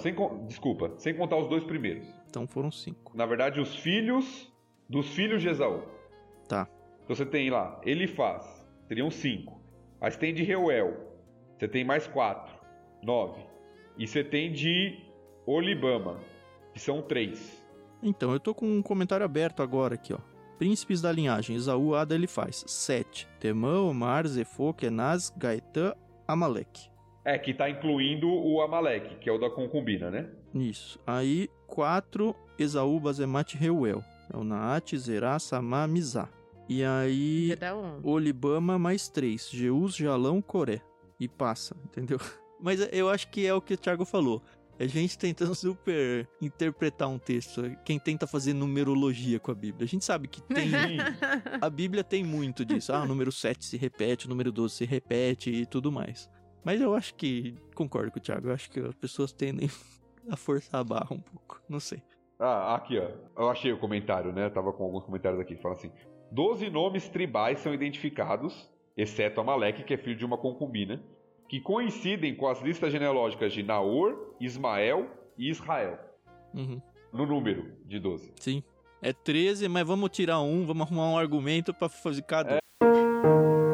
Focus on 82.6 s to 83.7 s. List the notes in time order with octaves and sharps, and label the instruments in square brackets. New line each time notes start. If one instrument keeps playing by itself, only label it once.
[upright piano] A#3
D#3